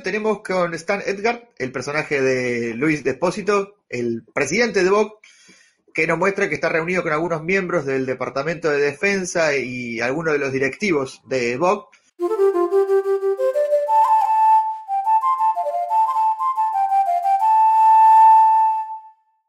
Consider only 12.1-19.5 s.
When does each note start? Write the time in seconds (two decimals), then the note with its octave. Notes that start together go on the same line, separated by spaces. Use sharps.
12.20 F4
12.29 A4
12.37 G4
12.53 F4
12.71 G4
12.88 G4
13.04 G4
13.21 G4
13.38 C5
13.54 D5
13.71 D5
13.88 A5
14.05 C6
14.08 A5
14.22 G5
14.25 A5
14.88 G5
15.05 A5
15.22 C6
15.39 A5
15.56 F5
15.64 D5
15.72 F5
15.89 A5
16.07 C6
16.14 A5
16.40 C6
16.56 A5
16.73 G5
16.90 G5
17.06 F5
17.24 G5
17.40 A5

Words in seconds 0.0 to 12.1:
Tenemos con Stan Edgar, el personaje de Luis Despósito, el presidente de Vogue, que nos muestra que está reunido con algunos miembros del Departamento de Defensa y algunos de los directivos de Vogue.